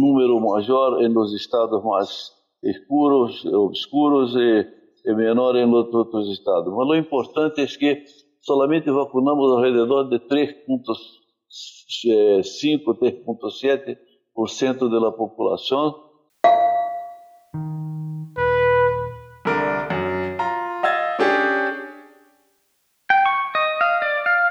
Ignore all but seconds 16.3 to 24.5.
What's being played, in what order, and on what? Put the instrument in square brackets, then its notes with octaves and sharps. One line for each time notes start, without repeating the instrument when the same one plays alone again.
[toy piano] F5
[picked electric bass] D#3
[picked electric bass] D#1 [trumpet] B4
[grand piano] C2 D3 A#4 D5
F#2
F4 A#5
D#5 F5 E6 G#6 A6
C#4 D4 G4 G#4 C#5
[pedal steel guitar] G5
C#6
D#5
F5
D5
F5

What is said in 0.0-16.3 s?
número maior nos estados mais escuros, obscuros e, e menor em outros estados. Mas o importante é que solamente vacunamos ao redor de 3,5, 3,7% da população